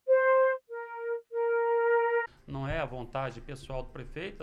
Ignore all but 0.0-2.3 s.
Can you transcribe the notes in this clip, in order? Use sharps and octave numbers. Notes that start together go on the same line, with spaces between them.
C5
A#4
A#4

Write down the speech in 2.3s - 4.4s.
Não é a vontade pessoal do prefeito.